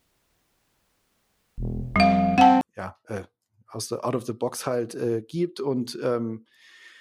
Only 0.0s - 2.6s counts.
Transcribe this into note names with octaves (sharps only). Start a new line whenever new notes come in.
E1
F2 G3 F5
C4 F#5 A5